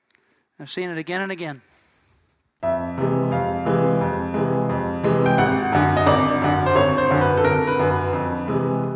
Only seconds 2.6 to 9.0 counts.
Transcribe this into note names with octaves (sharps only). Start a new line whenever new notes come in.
F2 E5
C3 E3 G#3
F2 F5
C3 E3 G#3
F2
C3 E3 G#3
F2
C3 E3 G#3
G5
G#1 F#5
F#2 D3
D#5
G#1 D5
F#2 D3
C5
G#1 C#5
C5
F#2 D3
B4
A4
G#1 A#4
B4
F#2 D3
B4
F2
C3 E3 G#3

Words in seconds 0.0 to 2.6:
I've seen it again and again.